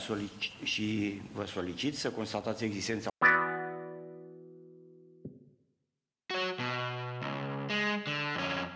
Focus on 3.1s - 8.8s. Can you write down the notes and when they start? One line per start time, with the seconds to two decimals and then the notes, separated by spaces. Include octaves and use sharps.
3.21 E3 B3 F#4 B4 D5
6.30 F#4 C#5
6.60 B2
7.22 C#2
7.70 G#3
8.07 D3
8.35 F2 C#4